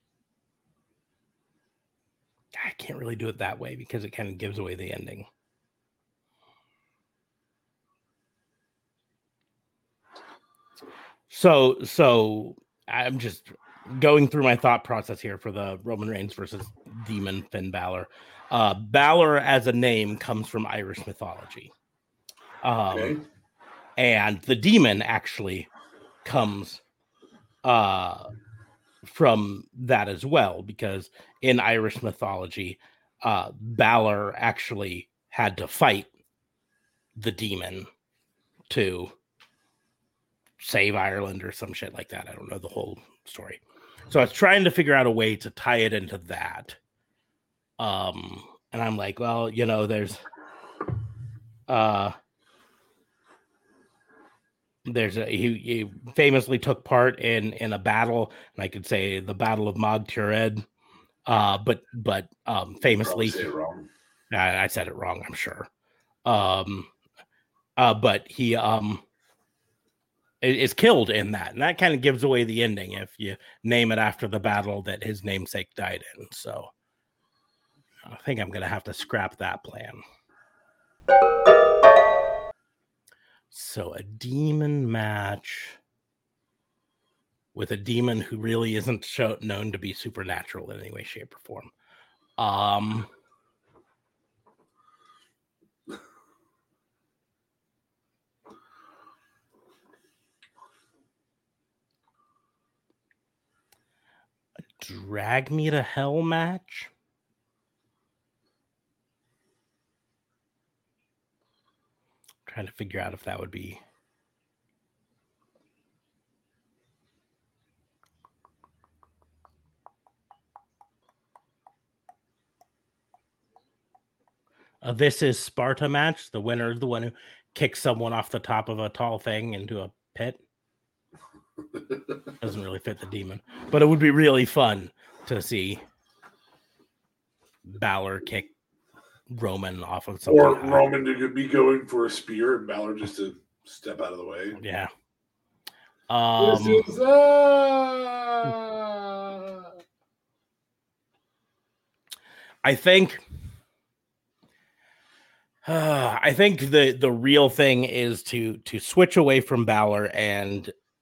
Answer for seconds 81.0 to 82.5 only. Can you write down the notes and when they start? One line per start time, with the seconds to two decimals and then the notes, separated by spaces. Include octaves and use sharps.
81.08 C5 C#5 G5
81.22 A#4
81.46 G#4 A#4 B4 D#5 E5 D#6
81.83 A4 C#5 D#5 E5 A5 C#6
81.96 F5